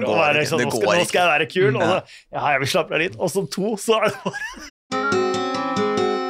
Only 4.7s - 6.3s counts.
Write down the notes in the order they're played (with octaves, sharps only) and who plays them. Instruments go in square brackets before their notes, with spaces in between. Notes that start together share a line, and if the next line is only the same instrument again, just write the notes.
[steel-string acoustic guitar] G#3 [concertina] C4
[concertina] C#4
[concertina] C4 [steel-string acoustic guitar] F#4
[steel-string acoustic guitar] C#4
E3
G#3
F#4